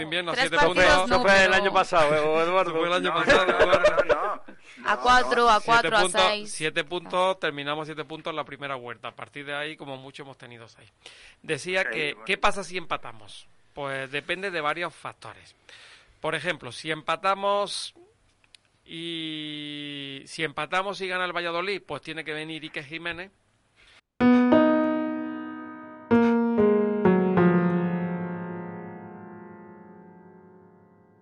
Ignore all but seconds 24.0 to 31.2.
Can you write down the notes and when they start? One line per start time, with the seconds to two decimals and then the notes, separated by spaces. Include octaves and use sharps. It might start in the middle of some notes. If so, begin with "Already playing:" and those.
24.20 B3
24.52 D#4
26.11 A#3
26.58 G#3
27.05 F#3
27.37 F3